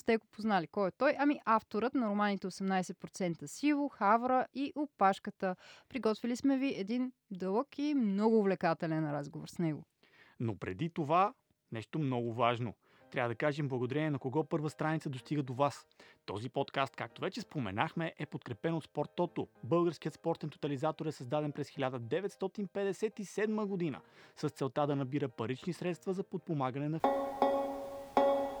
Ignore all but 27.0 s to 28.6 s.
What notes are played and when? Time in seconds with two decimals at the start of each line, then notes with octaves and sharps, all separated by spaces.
27.04 C#4
27.42 C#4
28.17 C#4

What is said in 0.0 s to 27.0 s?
сте го познали. Кой е той? Ами авторът на романите 18% сиво, Хавра и Опашката. Приготвили сме ви един дълъг и много увлекателен разговор с него. Но преди това, нещо много важно. Трябва да кажем благодарение на кого първа страница достига до вас. Този подкаст, както вече споменахме, е подкрепен от Спорт Тото. Българският спортен тотализатор е създаден през 1957 година с целта да набира парични средства за подпомагане на